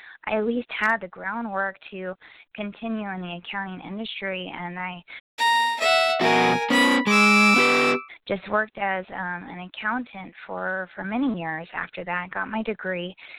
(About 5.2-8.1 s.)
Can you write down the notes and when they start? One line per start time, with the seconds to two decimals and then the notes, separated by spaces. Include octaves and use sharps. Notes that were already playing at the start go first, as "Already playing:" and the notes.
5.39 A#5
5.80 E5 F#5
6.21 F2 B2 F#4 A#4 G#5
6.70 B3 C#4 B5
7.07 G#3 D6 E6
7.56 B3 G4 B4